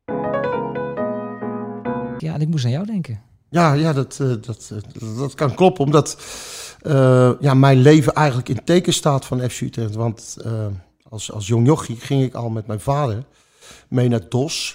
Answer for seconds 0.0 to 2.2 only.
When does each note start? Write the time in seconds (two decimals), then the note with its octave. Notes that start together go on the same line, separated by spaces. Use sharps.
0.08 C#2 C#3 E3 G#3 B3 B4
0.24 D#5
0.34 C#5
0.44 B4
0.52 C#2 C#3 E3 G#3 B3 A#4
0.75 B4
0.97 A#2 G#3 B3 D#5
1.41 A#2 G#3 B3
1.85 C#2 B2 A#3 B4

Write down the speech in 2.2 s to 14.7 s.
Ja, en ik moest aan jou denken. Ja, ja dat, uh, dat, dat kan kloppen. Omdat uh, ja, mijn leven eigenlijk in teken staat van FC Utrecht. Want als, als jong jochie ging ik al met mijn vader mee naar DOS.